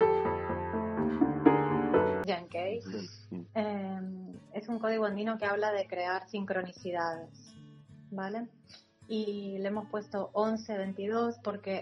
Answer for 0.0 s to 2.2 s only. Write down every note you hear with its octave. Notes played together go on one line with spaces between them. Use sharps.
F2 G4 A4
F2
F2
A3
D#2
D3
D3 G#4 A#4
D#2
F#2 A4 B4